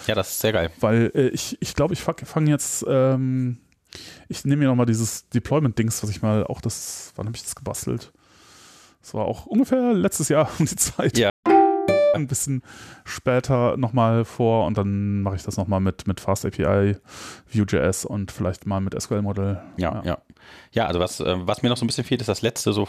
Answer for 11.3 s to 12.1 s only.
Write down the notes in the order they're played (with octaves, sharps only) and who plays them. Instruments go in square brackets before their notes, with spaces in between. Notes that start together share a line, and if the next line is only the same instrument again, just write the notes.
[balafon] E4 G5 [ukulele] F4 G4
[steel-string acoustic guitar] D5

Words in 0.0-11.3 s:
Ja, das ist sehr geil. Weil äh, ich ich, glaube, ich fange jetzt, ähm, ich nehme mir nochmal dieses Deployment-Dings, was ich mal auch das, wann habe ich das gebastelt? Das war auch ungefähr letztes Jahr um die Zeit, Ja.